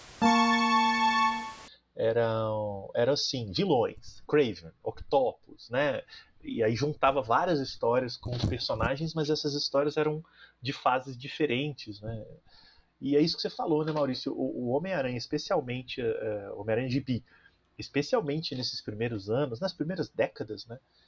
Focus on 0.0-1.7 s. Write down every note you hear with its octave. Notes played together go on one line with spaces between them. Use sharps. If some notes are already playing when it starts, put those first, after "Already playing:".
A#3 A5 C#6